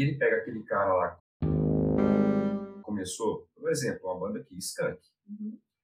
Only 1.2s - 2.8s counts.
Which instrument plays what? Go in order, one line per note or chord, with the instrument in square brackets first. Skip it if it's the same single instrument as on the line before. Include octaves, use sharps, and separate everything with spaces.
[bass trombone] G#1 [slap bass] D#2
[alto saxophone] G3 [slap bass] G#3